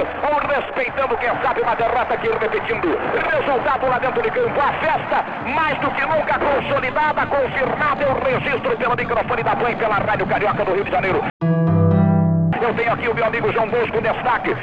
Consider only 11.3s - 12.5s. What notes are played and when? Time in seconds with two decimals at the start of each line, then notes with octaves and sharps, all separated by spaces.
11.41 E3
11.67 G2
11.91 G3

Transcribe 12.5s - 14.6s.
Eu tenho aqui o meu amigo João Bosco, destaque.